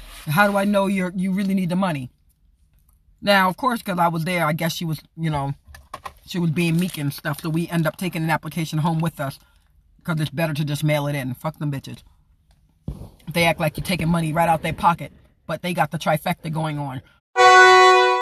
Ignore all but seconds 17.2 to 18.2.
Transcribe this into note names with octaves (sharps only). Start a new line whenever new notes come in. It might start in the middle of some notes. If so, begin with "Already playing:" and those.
F#4 B4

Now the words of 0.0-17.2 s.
How do I know you're you really need the money? Now, of course, because I was there, I guess she was, you know, she was being meek and stuff. So we end up taking an application home with us because it's better to just mail it in. Fuck them bitches. They act like you're taking money right out their pocket, but they got the trifecta going on.